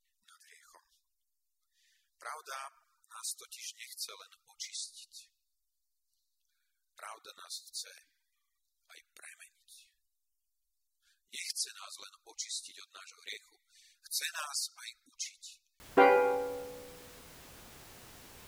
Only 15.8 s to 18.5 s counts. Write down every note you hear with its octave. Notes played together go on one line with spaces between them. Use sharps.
C#4 G4 B4 F5 G5